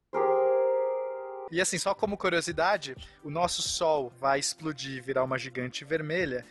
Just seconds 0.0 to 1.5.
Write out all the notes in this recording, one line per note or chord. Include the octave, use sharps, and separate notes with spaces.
G4 G#4 A#4 C5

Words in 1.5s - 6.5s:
E assim, só como curiosidade, o nosso Sol vai explodir e virar uma gigante vermelha